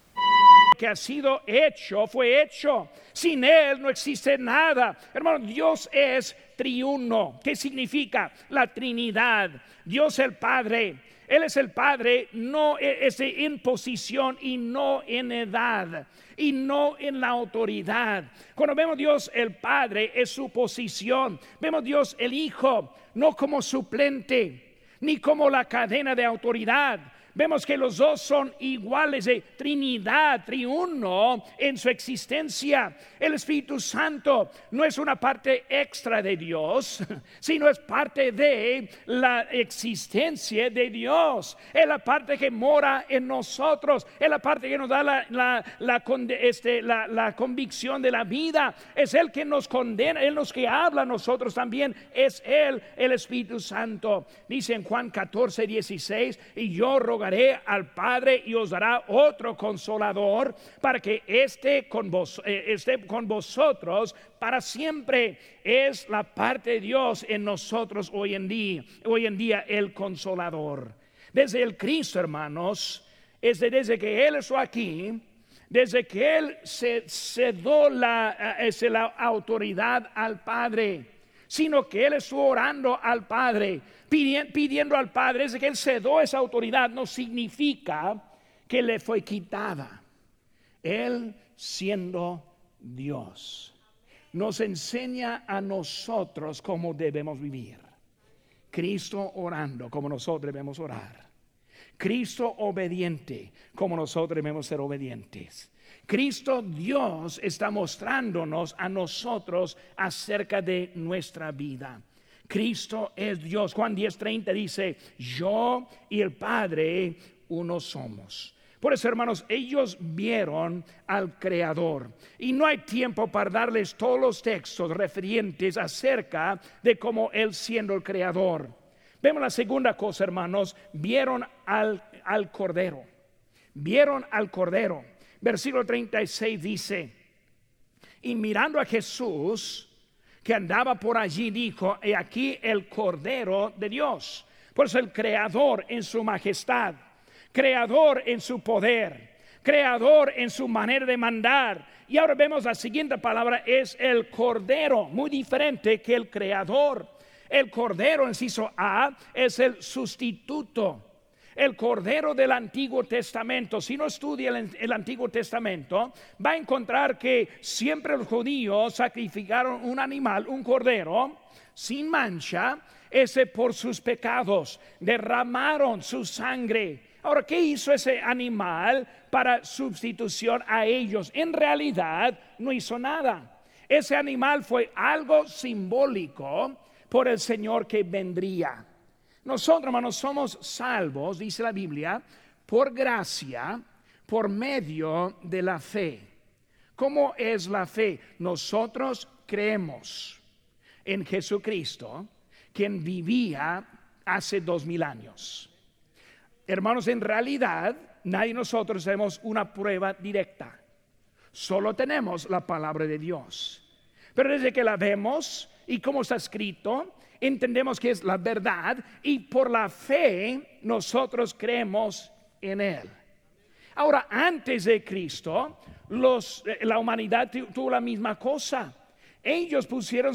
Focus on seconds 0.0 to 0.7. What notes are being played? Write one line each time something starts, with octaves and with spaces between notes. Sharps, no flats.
B5